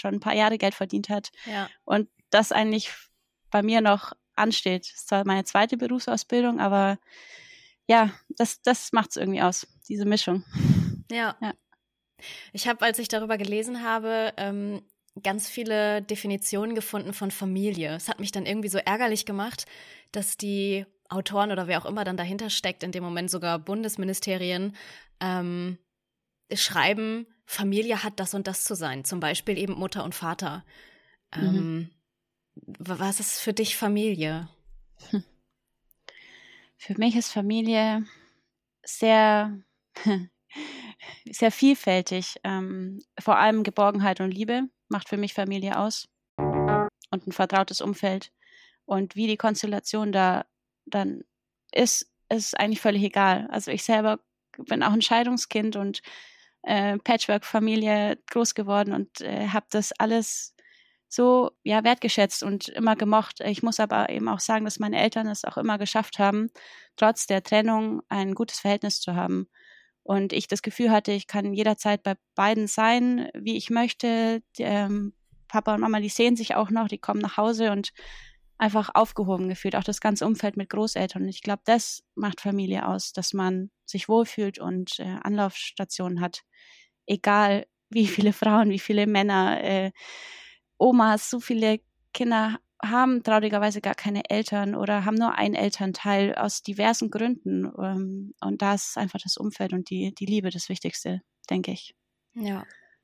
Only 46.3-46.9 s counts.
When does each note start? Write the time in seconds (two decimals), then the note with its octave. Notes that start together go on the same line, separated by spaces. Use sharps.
46.39 D2
46.53 D2
46.68 G#3